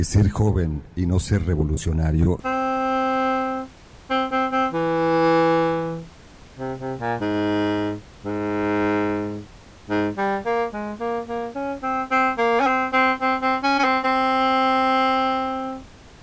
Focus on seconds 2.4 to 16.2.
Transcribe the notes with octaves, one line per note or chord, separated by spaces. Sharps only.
C4
C4
C4
C4
E3
C3
C3
A#2
G#2
G#2
G#2
G3
A#3
G#3
A#3
A#3
C#4
C4
C4
A#3
C#4
C4
C4
C4
C4
C#4
C#4
C4
C4